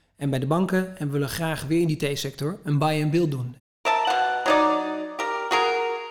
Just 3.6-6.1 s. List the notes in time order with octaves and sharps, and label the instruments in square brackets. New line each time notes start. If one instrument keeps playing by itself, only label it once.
[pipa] A#4 E5 A5
B2 F#5
F#3 D#4 D5
G4 A#4
F#4 G#4 A#4